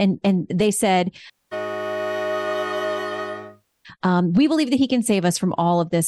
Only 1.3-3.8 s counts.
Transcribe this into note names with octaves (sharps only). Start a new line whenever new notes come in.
G#2 F#4 D#5